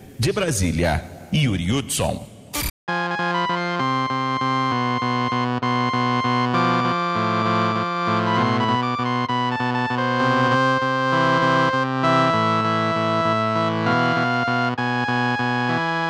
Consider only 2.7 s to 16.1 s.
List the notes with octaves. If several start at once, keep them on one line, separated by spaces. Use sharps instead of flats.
F3 G#5
G#5
F3
B5
F3
C6
C3 C6
C3
C3
B2
B2
B2
B2 C6
B2
B2
F3 D6
F3
A2
F3
F3
A2
B5
B2 C6
B5
B2
D6
B2
C6
B2 B5
A5
B2
A5
B2
C5
C3
C3
C3
E3
C3
C3
E3 E5
A2
E3
A2
A2
E3
B2 F5
B2
B2
B2 G#5
B2
B2
E3